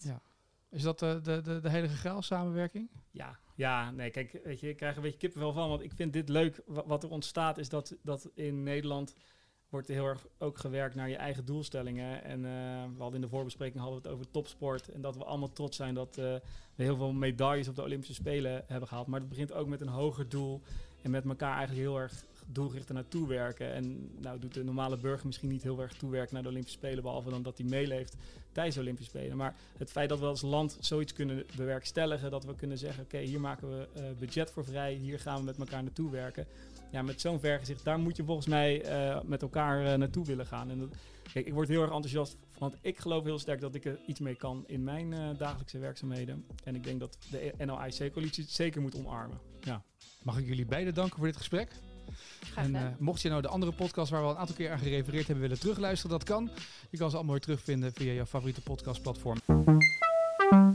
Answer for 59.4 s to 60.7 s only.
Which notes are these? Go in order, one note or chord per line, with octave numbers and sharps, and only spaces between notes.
D#2
D#3
C7
E5
G4
G3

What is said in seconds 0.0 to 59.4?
Ja. Is dat de, de, de, de heilige graal, samenwerking? Ja, ja, nee, kijk, weet je, ik krijg een beetje kippenvel van. Want ik vind dit leuk. Wat er ontstaat is dat, dat in Nederland wordt heel erg ook gewerkt naar je eigen doelstellingen. En uh, we hadden in de voorbespreking hadden we het over topsport. En dat we allemaal trots zijn dat uh, we heel veel medailles op de Olympische Spelen hebben gehaald. Maar het begint ook met een hoger doel. En met elkaar eigenlijk heel erg doelgericht naartoe werken. En nou doet de normale burger misschien niet heel erg toewerken naar de Olympische Spelen, behalve dan dat hij meeleeft tijdens de Olympische Spelen. Maar het feit dat we als land zoiets kunnen bewerkstelligen, dat we kunnen zeggen, oké, hier maken we uh, budget voor vrij, hier gaan we met elkaar naartoe werken. Ja, met zo'n vergezicht, daar moet je volgens mij uh, met elkaar uh, naartoe willen gaan. En dat, kijk, ik word heel erg enthousiast, want ik geloof heel sterk dat ik er iets mee kan in mijn dagelijkse werkzaamheden. En ik denk dat de NLIC-coalitie zeker moet omarmen. Ja. Mag ik jullie beiden danken voor dit gesprek? En uh, mocht je nou de andere podcast waar we al een aantal keer aan gerefereerd hebben willen terugluisteren, dat kan. Je kan ze allemaal weer terugvinden via jouw favoriete podcastplatform.